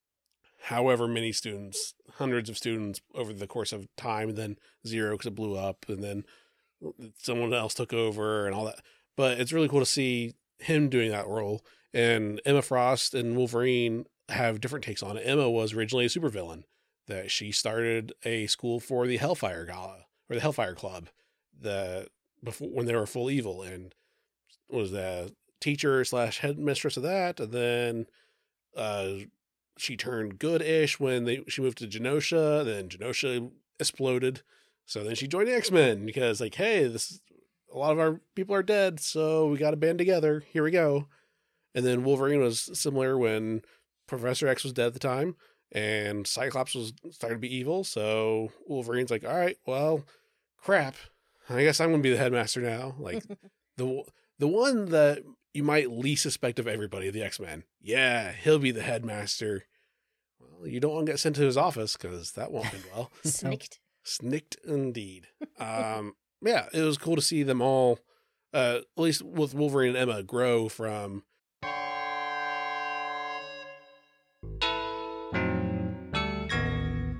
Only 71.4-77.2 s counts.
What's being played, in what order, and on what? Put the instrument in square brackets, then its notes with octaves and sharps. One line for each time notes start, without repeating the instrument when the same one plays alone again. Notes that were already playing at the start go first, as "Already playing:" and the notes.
[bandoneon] D3 C6 [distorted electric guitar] C#5 [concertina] G5
[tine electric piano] G#1
E4 A4 B4
F2 A2 F#3 C4 D#4
D2 G3 A4 E6 C#7
A1 D#2 B3 C#6 G#6 A#6